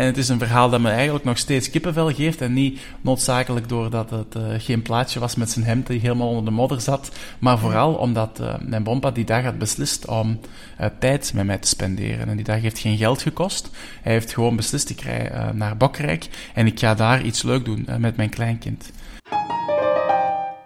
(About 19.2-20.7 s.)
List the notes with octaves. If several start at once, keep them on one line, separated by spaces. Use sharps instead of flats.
G#5
A#5
D5
C5
D5
D#5
G5